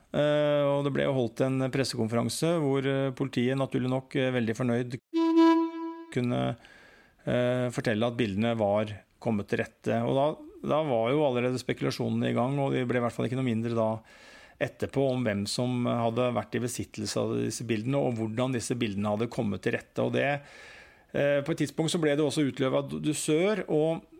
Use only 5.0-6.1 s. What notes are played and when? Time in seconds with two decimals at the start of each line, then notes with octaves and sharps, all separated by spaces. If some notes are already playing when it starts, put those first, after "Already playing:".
5.14 E4
5.35 E4